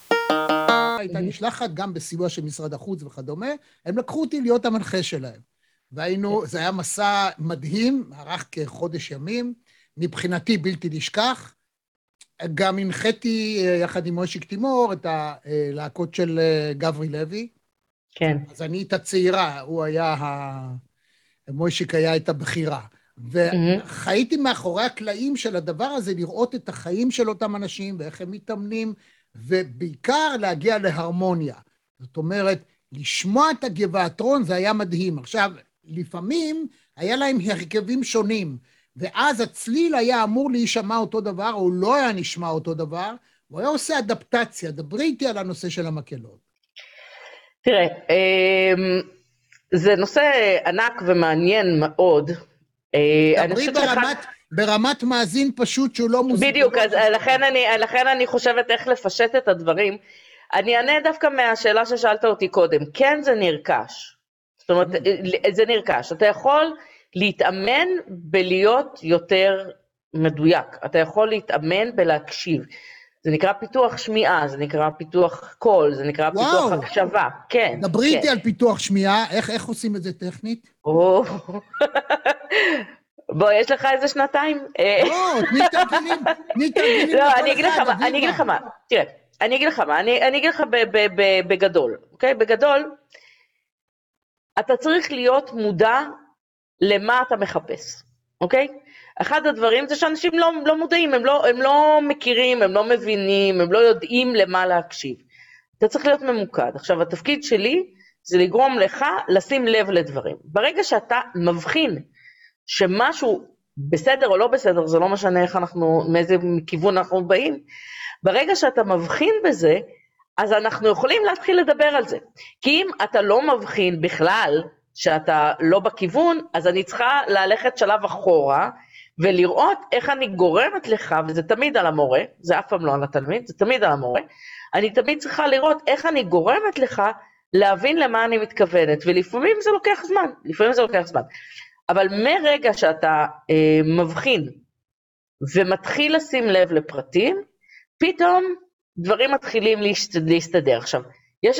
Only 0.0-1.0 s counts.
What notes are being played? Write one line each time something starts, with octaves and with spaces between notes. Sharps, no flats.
A#4
D#3
D#3
A#3